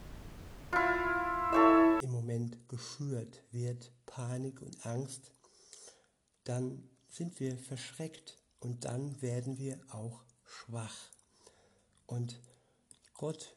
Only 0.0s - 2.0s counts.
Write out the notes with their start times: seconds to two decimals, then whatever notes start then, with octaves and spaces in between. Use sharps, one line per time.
0.73 E4 F4
1.53 E4 A4 C#5 E5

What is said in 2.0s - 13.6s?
im Moment geschürt wird, Panik und Angst, dann sind wir verschreckt und dann werden wir auch schwach. Und Gott